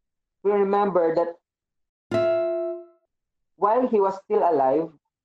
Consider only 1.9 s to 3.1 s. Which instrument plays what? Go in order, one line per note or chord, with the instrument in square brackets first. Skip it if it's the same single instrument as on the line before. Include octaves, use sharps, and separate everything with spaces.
[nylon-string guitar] F4 E5